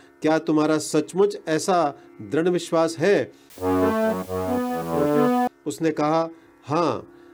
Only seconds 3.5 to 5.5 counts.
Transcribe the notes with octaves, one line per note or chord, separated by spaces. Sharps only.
F#2
A3
F#2
F#2
B3
E2
D3
B3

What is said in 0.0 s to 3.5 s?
क्या तुम्हारा सचमुच ऐसा दृढ़ विश्वास है?